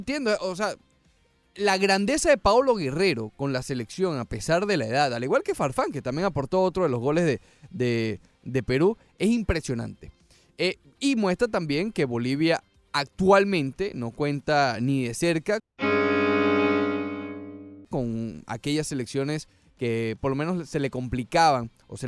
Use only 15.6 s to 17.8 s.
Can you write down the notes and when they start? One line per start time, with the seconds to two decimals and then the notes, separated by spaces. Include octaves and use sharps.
15.79 G2 G#3 C#4